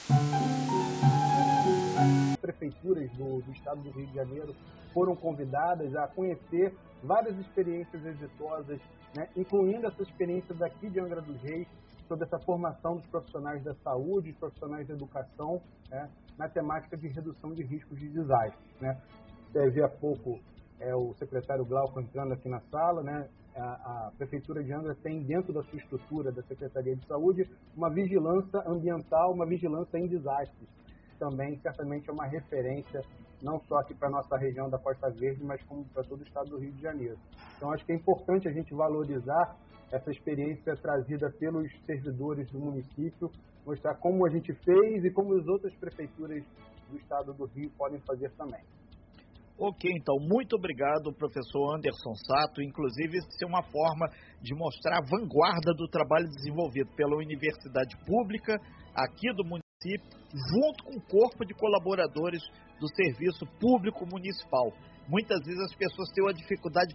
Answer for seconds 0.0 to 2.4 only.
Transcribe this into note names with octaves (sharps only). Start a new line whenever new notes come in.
D3 F#5
G5
C4
F#3 A#5
A5
D3 G5
G#5
G5
G#5
C#4 G5
G#5
G5
F#3
C#3 F#5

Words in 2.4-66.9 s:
prefeituras do, do estado do Rio de Janeiro foram convidadas a conhecer várias experiências exitosas, né, incluindo essa experiência daqui de Angra dos Reis, sobre essa formação dos profissionais da saúde, dos profissionais da educação, né, na temática de redução de riscos de desastre. Né. Viu há pouco é, o secretário Glauco entrando aqui na sala, né, a, Prefeitura de Angra tem dentro da sua estrutura da Secretaria de Saúde uma vigilância ambiental, uma vigilância em desastres. Também, certamente, é uma referência não só aqui para a nossa região da Costa Verde, mas como para todo o estado do Rio de Janeiro. Então, acho que é importante a gente valorizar essa experiência trazida pelos servidores do município, mostrar como a gente fez e como as outras prefeituras do estado do Rio podem fazer também. Ok, então, muito obrigado, professor Anderson Sato. Inclusive, isso é uma forma de mostrar a vanguarda do trabalho desenvolvido pela Universidade Pública aqui do município, junto com o corpo de colaboradores do Serviço Público Municipal. Muitas vezes as pessoas têm uma dificuldade